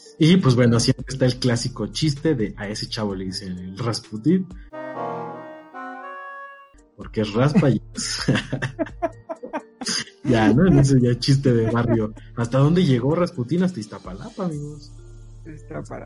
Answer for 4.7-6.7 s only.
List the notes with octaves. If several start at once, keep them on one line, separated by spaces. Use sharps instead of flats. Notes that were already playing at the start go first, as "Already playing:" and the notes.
C3 D#4
B2 E3 F3 A#3 C#4
D#4
C4 F#4
C#5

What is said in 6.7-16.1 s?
porque es raspa y ya, ¿no? Ese ya chiste de barrio. ¿Hasta dónde llegó Rasputin? Hasta Iztapalapa, amigos. Iztapalapa.